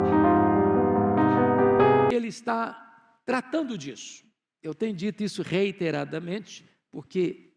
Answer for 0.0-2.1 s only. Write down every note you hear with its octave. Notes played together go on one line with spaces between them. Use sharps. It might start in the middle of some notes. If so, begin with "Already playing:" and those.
Already playing: F2 G#2 G4
G#2 D#4
F4
G#2
G3
B3
G#2
C3 D#4
B3
B3 G4
C3 G#4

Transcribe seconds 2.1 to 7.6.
ele está tratando disso? Eu tenho dito isso reiteradamente, porque